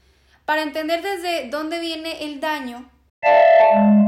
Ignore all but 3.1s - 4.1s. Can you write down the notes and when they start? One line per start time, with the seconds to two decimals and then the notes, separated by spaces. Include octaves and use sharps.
3.24 D5 E5 F5 A5
3.72 G#3